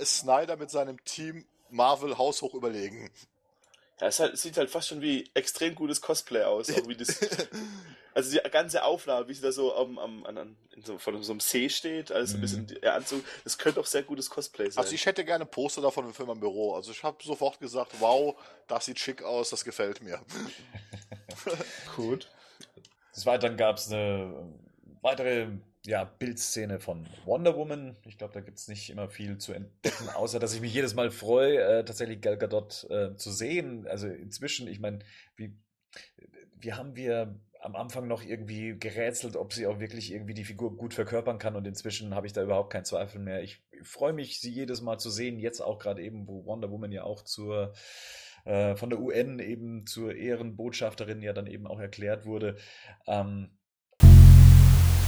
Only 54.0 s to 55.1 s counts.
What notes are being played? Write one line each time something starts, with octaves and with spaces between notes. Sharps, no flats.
F1